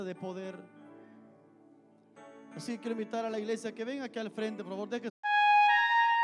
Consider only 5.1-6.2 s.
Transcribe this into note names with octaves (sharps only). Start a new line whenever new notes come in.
G#5
A#5